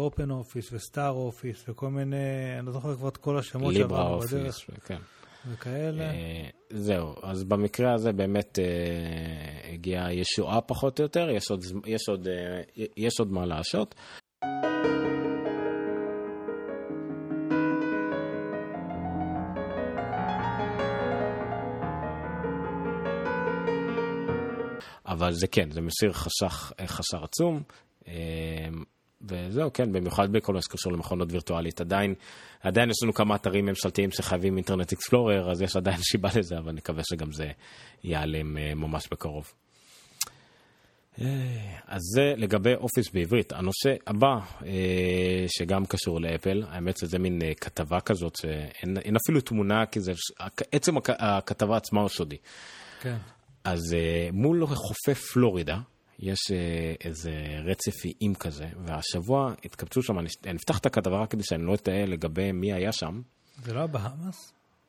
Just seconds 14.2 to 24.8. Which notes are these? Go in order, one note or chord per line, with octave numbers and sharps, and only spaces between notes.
C#3 F#5
D#4 B4
C#2 A#4
C#2 A#4
C#2 A#4
D#4 G#4
G#4
D#4 A#4
G#3
G#4
D#4
G#3 G#4
G#3 A#4
G#3 C#5
D#3
D#3
D#3
D#3 B4
D#3
B4
G#3
D#3 C#5
G#3 B4
G#3 D#5
F2 F5
F1 F5
F#5
D#3
F#5
B1 F5
G#3 C#5
C#5
B3 D#5
A#2 F5
B1 F#5
G#5
A#2 A#5
G#3 G#5
A#2 C#5
B3 C#5
F5
G#3 D#5
A#2
F5
B3
D#2 F5
A#3 D#5
F3 B4
C#3 A#4
F3 G#4
A#3 A#4
A#3 C#5
F3 B4
F3 A#4
C#3 A#4
A#3
A#4
C#3
B2 A#4
A#3
A#4